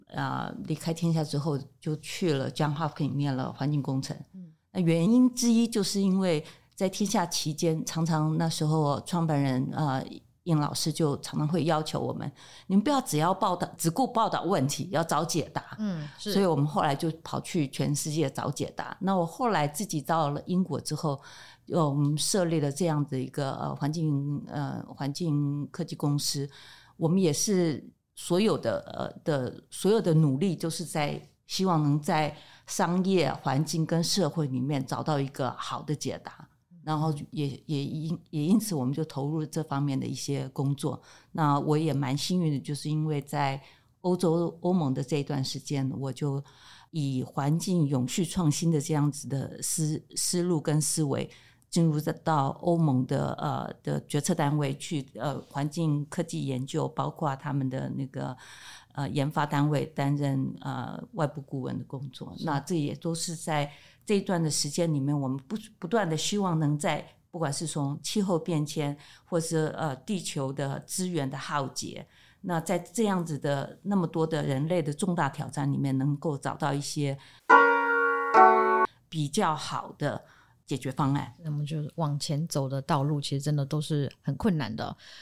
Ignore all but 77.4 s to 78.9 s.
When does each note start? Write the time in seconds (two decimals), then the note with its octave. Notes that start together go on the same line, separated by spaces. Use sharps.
77.49 C#4 A#4 B4
78.34 A3 F#4